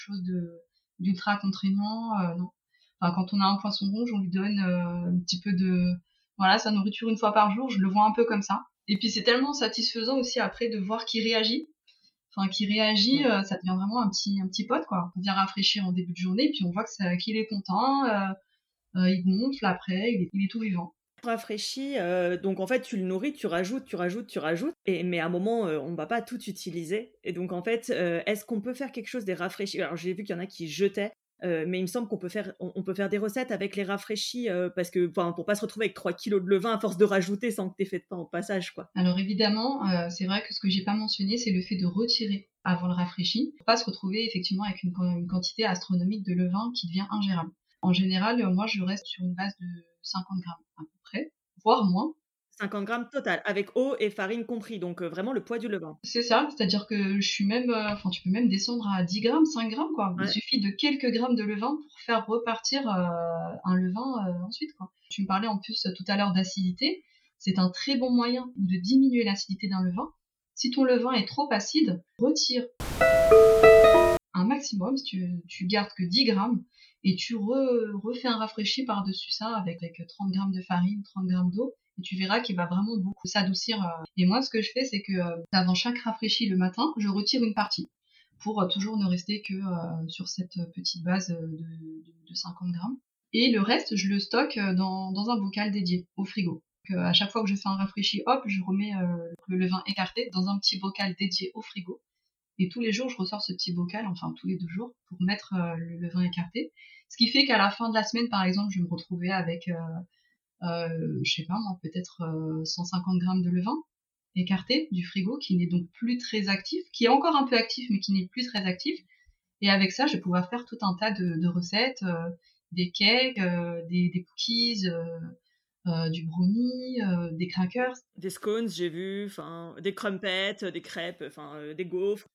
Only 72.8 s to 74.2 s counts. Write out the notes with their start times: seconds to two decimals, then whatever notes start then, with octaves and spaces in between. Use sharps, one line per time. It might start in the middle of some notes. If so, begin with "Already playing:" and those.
73.01 C5 E5
73.31 A4
73.63 A4 E5
73.84 D#5
73.94 F4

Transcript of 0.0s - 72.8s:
chose de d'ultra contraignant. Euh, non. Quand on a un poisson rouge, on lui donne euh, un petit peu de voilà sa nourriture une fois par jour. Je le vois un peu comme ça. Et puis c'est tellement satisfaisant aussi après de voir qu'il réagit. Enfin, qu'il réagit, euh, ça devient vraiment un petit un petit pote quoi. On vient rafraîchir en début de journée, puis on voit que qu'il est content. il gonfle après, il est tout vivant rafraîchi. Euh, donc en fait, tu le nourris, tu rajoutes, tu rajoutes, tu rajoutes. Et, mais à un moment, euh, on va pas tout utiliser. Et donc en fait, euh, est-ce qu'on peut faire quelque chose des rafraîchis? Alors j'ai vu qu'il y en a qui jetaient. Mais il me semble qu'on peut faire, des recettes avec les rafraîchis parce que, pour pas se retrouver avec 3 kilos de levain à force de rajouter sans que tu fait de pain au passage, quoi. Alors évidemment, c'est vrai que ce que j'ai pas mentionné, c'est le fait de retirer avant le rafraîchi, pour pas se retrouver effectivement avec une, une quantité astronomique de levain qui devient ingérable. En général, moi, je reste sur une base de 50 grammes à peu près, voire moins. 50 grammes total, avec eau et farine compris, donc euh, vraiment le poids du levain. C'est ça, c'est-à-dire que je suis même, euh, enfin tu peux même descendre à 10 grammes, 5 grammes quoi. Il suffit de quelques grammes de levain pour faire repartir euh, un levain ensuite quoi. Tu me parlais en plus tout à l'heure d'acidité, c'est un très bon moyen de diminuer l'acidité d'un levain. Si ton levain est trop acide, retire